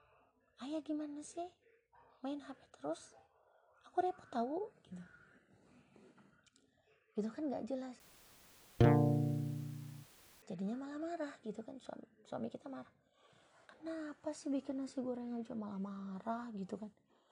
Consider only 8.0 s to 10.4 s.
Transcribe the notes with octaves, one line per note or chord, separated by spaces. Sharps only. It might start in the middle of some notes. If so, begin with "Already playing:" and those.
A#2 D3